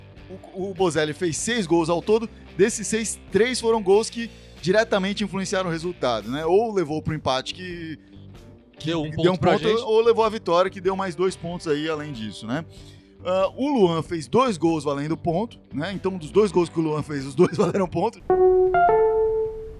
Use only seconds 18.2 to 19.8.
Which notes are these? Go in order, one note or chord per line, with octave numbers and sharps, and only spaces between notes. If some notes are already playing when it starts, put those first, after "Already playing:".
F#4
F5
A4